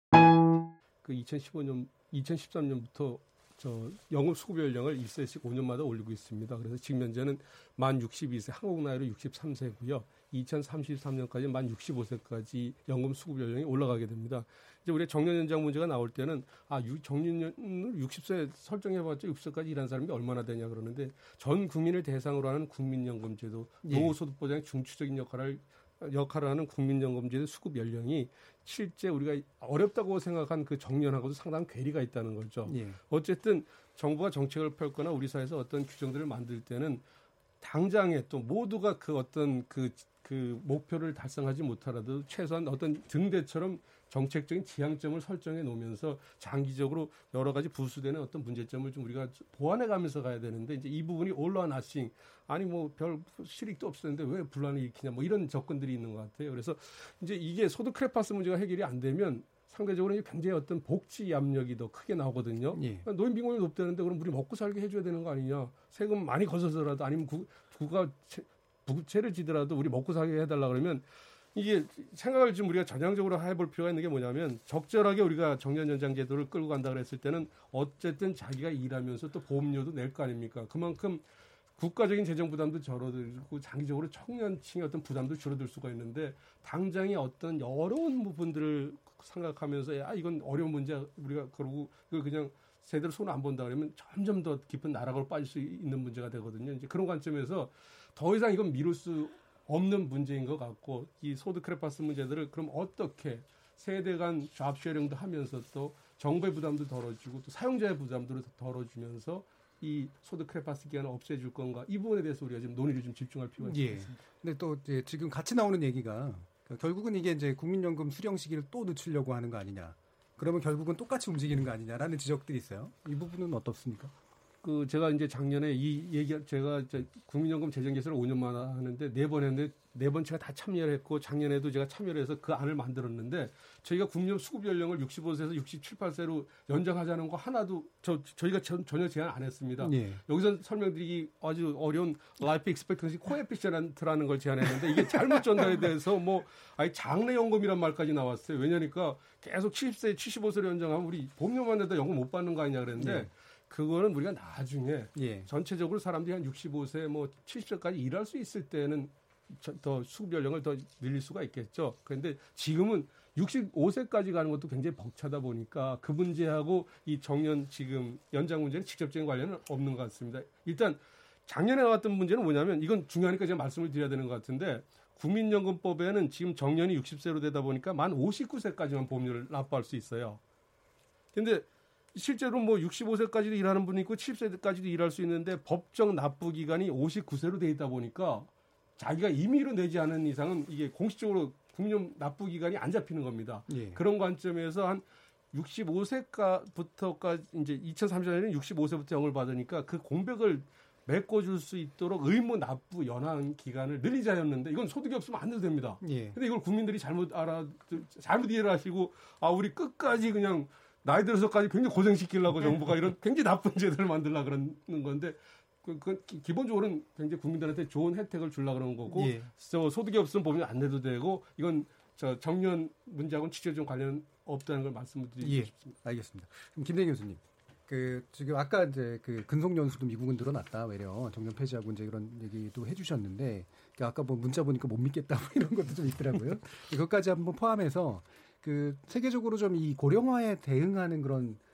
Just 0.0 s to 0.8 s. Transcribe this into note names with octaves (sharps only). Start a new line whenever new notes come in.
E3 G#5